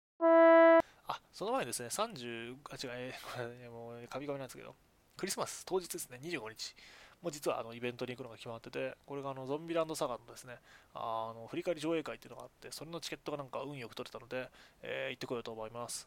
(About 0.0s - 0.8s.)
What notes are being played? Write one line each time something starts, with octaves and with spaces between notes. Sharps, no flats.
E4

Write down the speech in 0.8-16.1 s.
あ、その前にですね、30、あ、違う、えー、もう、カビカビなんですけど、クリスマス当日ですね、25日。もう実はあのイベントに行くのが決まってて、これがあのゾンビランドサガのですね、あの振り返り上映会っていうのがあって、それのチケットがなんか運よく取れたので、えー、行ってこようと思います。